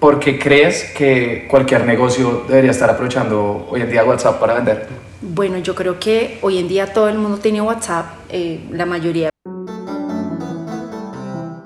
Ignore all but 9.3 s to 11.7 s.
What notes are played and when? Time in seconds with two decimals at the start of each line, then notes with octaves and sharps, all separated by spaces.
9.46 F#3
9.67 F#3 A3
9.87 G3 D4
10.08 F#2 A3
10.30 E3
10.40 B3
10.50 E3
10.67 A3
10.70 B3 E4
10.92 G3 A3
11.12 C3 G3
11.34 E3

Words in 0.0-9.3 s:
por qué crees que cualquier negocio debería estar aprovechando hoy en día WhatsApp para vender. Bueno, yo creo que hoy en día todo el mundo tiene WhatsApp, eh, la mayoría